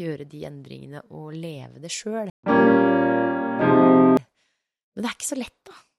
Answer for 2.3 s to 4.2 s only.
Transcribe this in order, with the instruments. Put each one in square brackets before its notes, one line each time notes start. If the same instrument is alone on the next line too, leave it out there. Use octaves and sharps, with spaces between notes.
[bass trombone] A#2 [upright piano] G3 A#3 C#4
[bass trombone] C3 [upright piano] F3 G#3 D#4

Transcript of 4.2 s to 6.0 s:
Men det er ikke så lett, da.